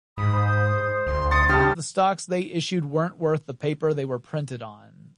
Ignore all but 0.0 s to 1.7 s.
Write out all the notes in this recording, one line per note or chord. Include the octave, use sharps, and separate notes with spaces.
G#2 B5 D#6
C5
D2 C6
C6 D#6 A6 C#7
C#3 G3 G4 A5 F6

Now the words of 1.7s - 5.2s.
the stocks they issued weren't worth the paper they were printed on.